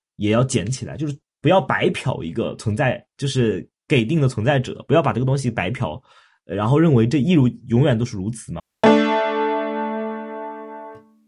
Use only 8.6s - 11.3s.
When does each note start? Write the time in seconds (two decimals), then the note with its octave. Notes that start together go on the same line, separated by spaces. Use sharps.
8.83 A3 D4